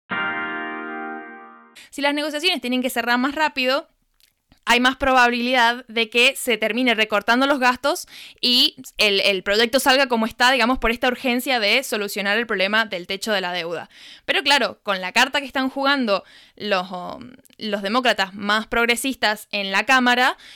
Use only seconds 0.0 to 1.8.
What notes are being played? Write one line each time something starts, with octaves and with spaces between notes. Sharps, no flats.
A#3 D#4 F4 G4 A#4